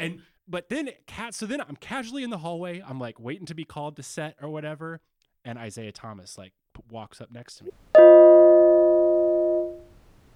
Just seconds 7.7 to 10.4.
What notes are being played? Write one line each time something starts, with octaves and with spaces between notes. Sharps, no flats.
F4 C5 D#5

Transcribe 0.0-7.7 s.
And but then cat so then I'm casually in the hallway. I'm like waiting to be called to set or whatever, and Isaiah Thomas like p- walks up next to me.